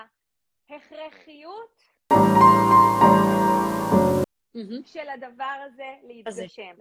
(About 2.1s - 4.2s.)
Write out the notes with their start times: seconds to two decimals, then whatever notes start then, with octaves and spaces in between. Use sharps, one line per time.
2.11 A1 A2 G3 D4 A#5
2.35 A#5
2.41 C6
2.71 C6
3.01 A1 A2 G3 D4 A#5
3.92 F#1 F#2 F#3 A3 D4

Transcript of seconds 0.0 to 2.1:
בהכרחיות